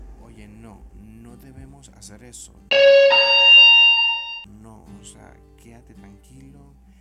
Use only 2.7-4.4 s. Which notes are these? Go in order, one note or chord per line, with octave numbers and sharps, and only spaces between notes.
C#5
A#5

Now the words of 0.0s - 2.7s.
oye, no, no debemos hacer eso,